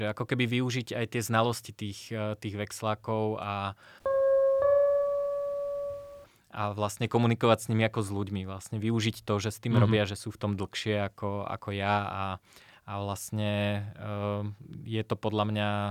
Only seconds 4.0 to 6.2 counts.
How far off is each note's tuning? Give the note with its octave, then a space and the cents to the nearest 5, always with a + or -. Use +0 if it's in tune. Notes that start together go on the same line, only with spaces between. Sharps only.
C#5 -40
C#5 +45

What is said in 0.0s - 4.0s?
Že ako keby využiť aj tie znalosti tých, uh, tých vexlákov a